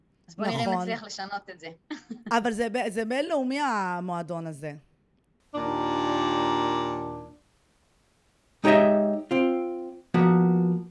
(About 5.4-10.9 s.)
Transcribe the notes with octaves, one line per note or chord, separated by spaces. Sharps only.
D#2 A#2 D4
G#3 D#4 G4 C#5 D#5 E5
C4 F4
F3 A#3 B3 F#4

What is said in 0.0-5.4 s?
אז בוא נראה אם נכון. נצליח לשנות את זה. אבל זה, זה בינלאומי המועדון הזה.